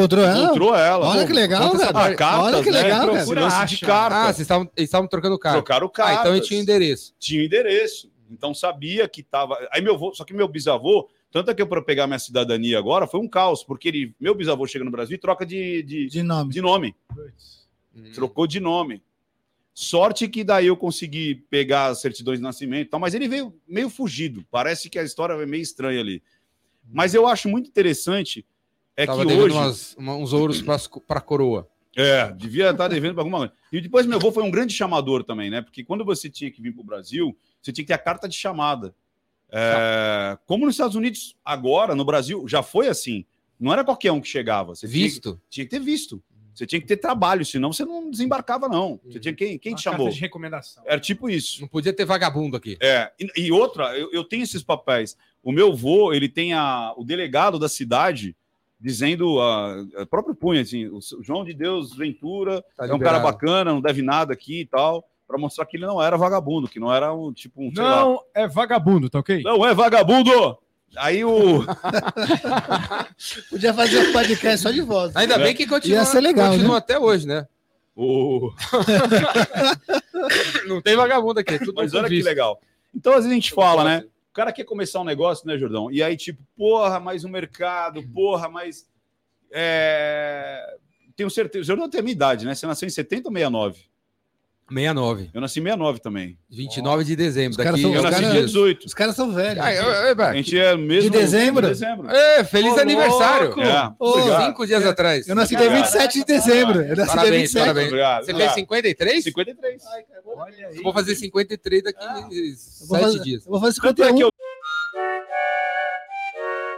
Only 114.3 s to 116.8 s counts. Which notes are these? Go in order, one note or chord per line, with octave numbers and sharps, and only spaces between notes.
C5
D#6 F6
F#4 A4 D5
C#5 D5 F#5 G5
G5
F#4 A#4 C#5 D#5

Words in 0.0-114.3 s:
encontrou ela? encontrou ela. Olha Pô, que legal, cara. Ah, cartas, Olha que né? legal, cara. Esse lance de Acha. carta. Ah, vocês estavam eles estavam trocando carta. Trocaram Ah, cartas. então ele tinha endereço. tinha endereço. Então sabia que estava. Aí meu avô, só que meu bisavô, tanto é que eu para pegar minha cidadania agora foi um caos, porque ele, meu bisavô chega no Brasil e troca de, de, De nome. de nome, Hum. trocou de nome. Sorte que daí eu consegui pegar as certidões de nascimento, e tal, mas ele veio meio fugido. Parece que a história é meio estranha ali. Mas eu acho muito interessante é Tava que hoje umas- uma- uns ouros para coroa. é, devia estar devendo para alguma coisa. E depois meu avô foi um grande chamador também, né? Porque quando você tinha que vir para o Brasil, você tinha que ter a carta de chamada. É, como nos Estados Unidos, agora, no Brasil, já foi assim. Não era qualquer um que chegava. Você tinha, Visto? tinha que ter visto. Você tinha que ter trabalho, senão você não desembarcava, não. Você tinha quem, quem Uma te carta chamou? de recomendação. Era tipo isso. Não podia ter vagabundo aqui. É, e, e outra, eu, eu tenho esses papéis. O meu vô, ele tem a, o delegado da cidade dizendo, a, a próprio punho, assim, o João de Deus Ventura Tá é um cara bacana, não deve nada aqui e tal, para mostrar que ele não era vagabundo, que não era um tipo um. sei lá. Não é vagabundo, tá ok? não é vagabundo! Aí o. Podia fazer um podcast só de voz. Ainda É. bem que continua, Ia ser legal, continua né? até hoje, né? o... Não tem vagabundo aqui, é tudo Mas olha que visto. legal. Então, às vezes a gente fala, né? O cara quer começar um negócio, né, Jordão? E aí, tipo, porra, mais um mercado, porra, mais. É... Tenho certeza. O Jordão tem a minha idade, né? Você nasceu em 70 ou 69? 69, Eu nasci em 69 também. 29 de dezembro. Os caras Daqui, são- Eu Os nasci cara- dia 18. Os caras são velhos. Ai, ai, ai, A gente é mesmo. De dezembro? De dezembro. Ê, feliz Ô, aniversário! É. Ô. Cinco dias atrás. Eu nasci dia 27 de dezembro. Eu nasci dia Parabéns, 27. parabéns. Obrigado. Você fez 53? 53. Olha aí. Eu vou fazer 53 daqui vou sete fazer- dias. Eu vou fazer Tanto é que 51.